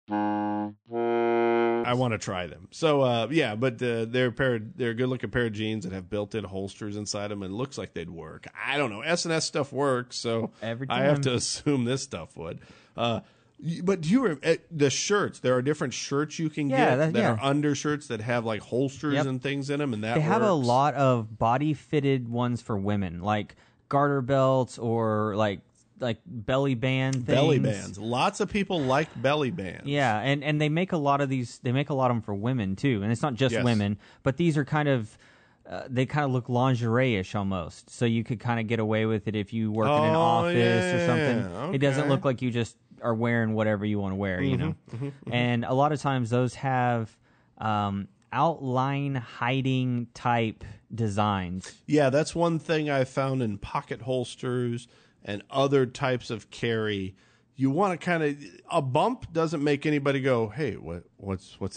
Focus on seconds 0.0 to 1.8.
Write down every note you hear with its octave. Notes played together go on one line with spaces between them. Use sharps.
G#2
A#2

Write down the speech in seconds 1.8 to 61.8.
I want to try them. So uh, yeah, but uh, they're a pair. Of, they're a good looking pair of jeans that have built in holsters inside them, and it looks like they'd work. I don't know. S and S stuff works, so Every I have to assume this stuff would. Uh, but do you re- uh, the shirts? There are different shirts you can Yeah, get that- that, yeah. are undershirts that have like holsters Yep. and things in them, and that They have a works. lot of body fitted ones for women, like garter belts or like like belly band things. belly bands. Lots of people like belly bands. Yeah, and and they make a lot of these. They make a lot of them for women too, and it's not just Yes. women, but these are kind of. Uh, they kind of look lingerie-ish almost, so you could kind of get away with it if you work in an Oh, office or yeah, something. It doesn't okay. look like you just are wearing whatever you want to wear, you know. Mm-hmm, And a lot of times those have um, outline hiding type designs. Yeah, that's one thing I found in pocket holsters and other types of carry. You want to kind of a bump doesn't make anybody go, "Hey, what what's what's